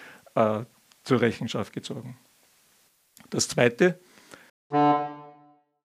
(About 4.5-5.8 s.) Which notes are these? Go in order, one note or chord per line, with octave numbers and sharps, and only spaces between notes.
D3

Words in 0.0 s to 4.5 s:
äh, zur Rechenschaft gezogen. Das Zweite,